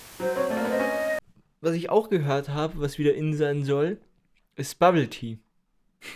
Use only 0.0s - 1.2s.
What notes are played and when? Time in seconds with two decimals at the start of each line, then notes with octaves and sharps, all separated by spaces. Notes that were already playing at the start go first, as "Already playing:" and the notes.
0.20 F#3 C5
0.35 C4 C#5
0.50 A3 D5
0.57 A#3
0.60 D5
0.65 B3
0.70 C4 D#5
0.79 C#4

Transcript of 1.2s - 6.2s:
was ich auch gehört habe, was wieder in sein soll, ist Bubble Tea.